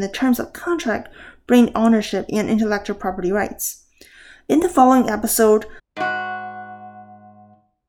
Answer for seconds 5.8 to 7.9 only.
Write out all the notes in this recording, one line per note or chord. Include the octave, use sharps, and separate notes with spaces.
G#2 F#4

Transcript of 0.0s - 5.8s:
the terms of contract, brand ownership, and intellectual property rights? In the following episode,